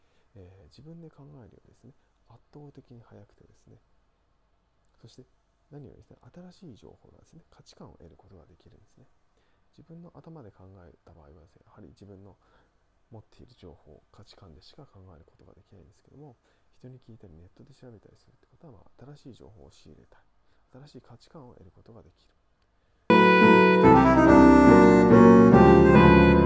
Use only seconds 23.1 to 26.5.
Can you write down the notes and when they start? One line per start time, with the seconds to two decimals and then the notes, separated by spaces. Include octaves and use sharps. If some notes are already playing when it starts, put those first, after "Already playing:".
Already playing: A2 F#3 A3 B4
23.41 A2 F#3 A3
23.83 C2 C3 E3 A4
23.94 G4
24.04 E4
24.15 D#4
24.25 C2 C3 E3 D4
24.67 A#2 F#3 A#3
25.10 A#2 F#3 A#3 C#4
25.51 D2 C#3 F3 G#3 G4
25.84 C5
25.94 D2 C#3 F3 G#3 B4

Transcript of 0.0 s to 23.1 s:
えー、自分で考えるよりですね圧倒的に速くてですねそして何よりですね新しい情報がですね価値観を得ることができるんですね。自分の頭で考えた場合はですねやはり自分の持っている情報価値観でしか考えることができないんですけども人に聞いたりネットで調べたりするってことは、まあ、新しい情報を仕入れたり新しい価値観を得ることができる。